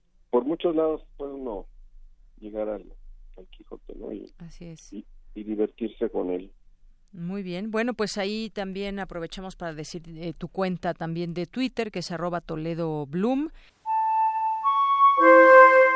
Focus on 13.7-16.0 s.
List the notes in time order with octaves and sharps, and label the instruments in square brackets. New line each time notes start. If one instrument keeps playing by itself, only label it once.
[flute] A5
C#6
[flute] E4 [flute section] C5
[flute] C6